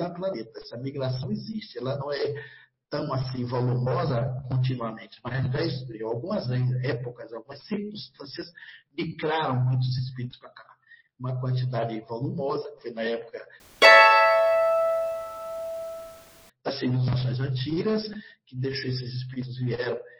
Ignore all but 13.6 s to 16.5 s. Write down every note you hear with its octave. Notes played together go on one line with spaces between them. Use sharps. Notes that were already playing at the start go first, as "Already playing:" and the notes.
C#5 E5 A5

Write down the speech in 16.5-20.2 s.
das civilizações antigas, que deixou esses espíritos vieram